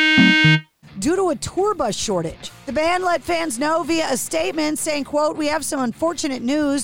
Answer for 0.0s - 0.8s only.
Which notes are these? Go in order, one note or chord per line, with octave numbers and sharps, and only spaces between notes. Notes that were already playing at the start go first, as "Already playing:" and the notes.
Already playing: D#4
F#3 A3 C4
D#3